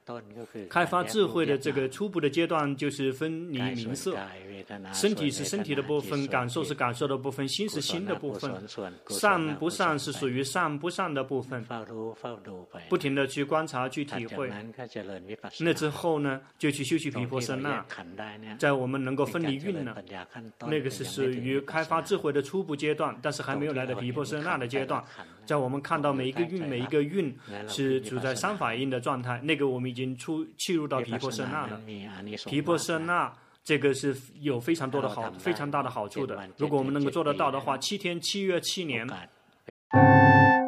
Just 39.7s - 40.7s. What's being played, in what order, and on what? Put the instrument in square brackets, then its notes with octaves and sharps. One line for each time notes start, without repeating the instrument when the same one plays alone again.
[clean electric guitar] D2 G#2 C#3 [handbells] C4 C5 F#5 [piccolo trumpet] A5